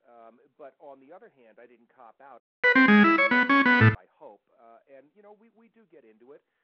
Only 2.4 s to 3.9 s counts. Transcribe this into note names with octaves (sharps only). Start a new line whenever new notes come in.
B4
C4
G#3
E4
C#5
B3
C#4
B3
A2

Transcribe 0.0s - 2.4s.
Um, but on the other hand, I didn't cop out.